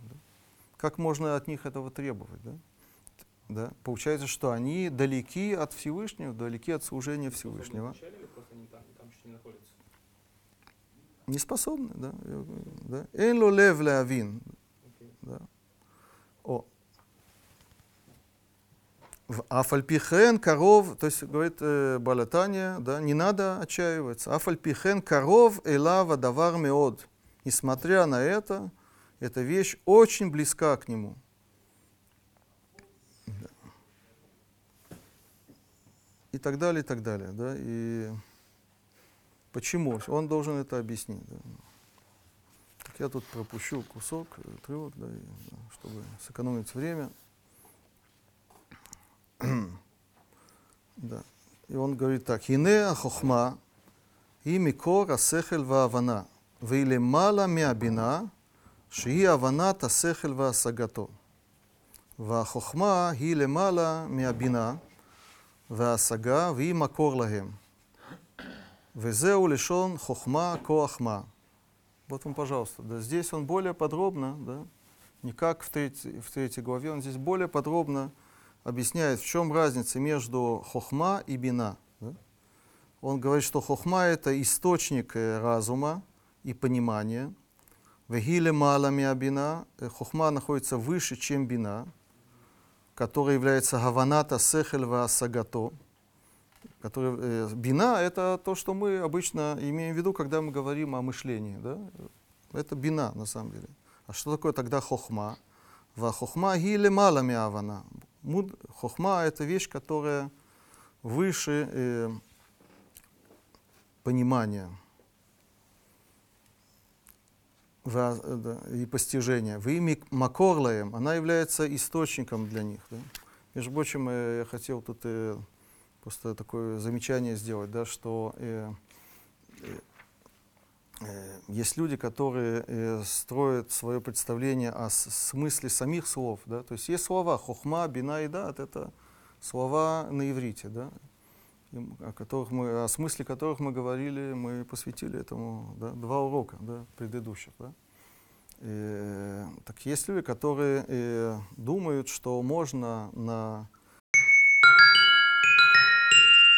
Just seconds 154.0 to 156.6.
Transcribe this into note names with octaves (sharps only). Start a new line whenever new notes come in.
C#7
F6
G#6
F#7
D#7
F6
A#6
F7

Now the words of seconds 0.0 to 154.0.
да. Как можно от них этого требовать? Да? Да? Получается, что они далеки от Всевышнего, далеки от служения Всевышнего. Не способны, да. да. Эн ло лев леавин. Да. О. В Афальпихен коров, то есть говорит э, Балатания, да, не надо отчаиваться. Афальпихен коров элава давар меод. Несмотря на это, эта вещь очень близка к нему. и так далее, и так далее. Да? И почему? Он должен это объяснить. Да? Так я тут пропущу кусок, э, отрывок, да, и, да, чтобы сэкономить время. да. И он говорит так. Инеа хохма и микор асехель ваавана. Вейлемала миабина ши авана тасехель ваасагато. Вахохма и лемала миабина. וההשגה, והיא מקור להם. וזהו לשון חוכמה כוח מה. Вот вам, пожалуйста. Да, здесь он более подробно, да, не как в третьей, в третьей главе, он здесь более подробно объясняет, в чем разница между хохма и бина. да. Он говорит, что хохма это источник э, разума и понимания. Вегиле малами абина, э, хохма находится выше, чем бина, которая является гаваната сехель сагато. Который, э, бина— это то, что мы обычно имеем в виду, когда мы говорим о мышлении. Да? Это бина, на самом деле. А что такое тогда хохма? Ва хохма гиле малами авана. Хохма— это вещь, которая выше э, понимания э, и постижения. В имя Макорлаем она является источником для них. Да? Между прочим, э, я хотел тут э, просто такое замечание сделать, да, что э, э, э, есть люди, которые э, строят свое представление о смысле самих слов. Да? То есть есть слова хохма, бина и дат, это слова на иврите, да? О, которых мы, о смысле которых мы говорили, мы посвятили этому да, два урока да, предыдущих. Да? Э, так есть люди, которые э, думают, что можно на,